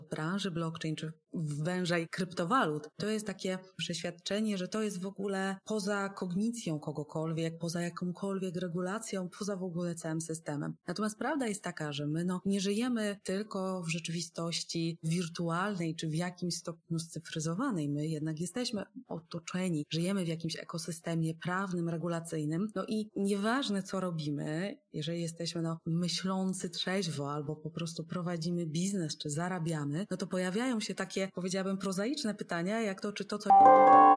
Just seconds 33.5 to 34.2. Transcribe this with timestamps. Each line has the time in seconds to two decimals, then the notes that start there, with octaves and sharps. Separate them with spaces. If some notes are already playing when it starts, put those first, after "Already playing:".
Already playing: G3 D5
33.60 D3
33.65 C5
33.76 G3
33.87 C#5
33.93 D3